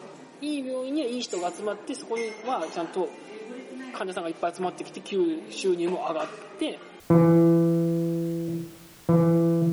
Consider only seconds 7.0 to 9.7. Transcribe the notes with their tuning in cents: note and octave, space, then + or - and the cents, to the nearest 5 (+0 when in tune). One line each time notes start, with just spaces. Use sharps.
E3 +25
E3 +25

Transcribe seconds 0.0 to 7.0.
いい病院にはいい人が集まって、そこにはちゃんと患者さんがいっぱい集まってきて、給収入も上がって、